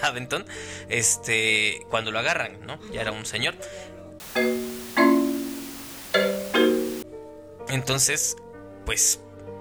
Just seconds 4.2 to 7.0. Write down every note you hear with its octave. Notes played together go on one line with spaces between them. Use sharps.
A#3 F#4 B4 D#5
A#3 C#4 E4 F4 D5 E5
G3 G4 B4 C5 D5 D#5
A#3 D#4 F#4 G4 A#4 C5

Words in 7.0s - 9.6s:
Entonces, pues,